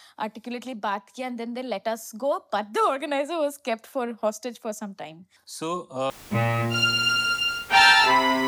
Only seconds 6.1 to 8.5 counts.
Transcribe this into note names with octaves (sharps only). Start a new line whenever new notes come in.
A#2
F6
G5 A5 A#5 E6 F6 A6
C3 B5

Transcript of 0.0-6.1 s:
articulately बात किया and then they let us go, but the organizer was kept for hostage for some time सो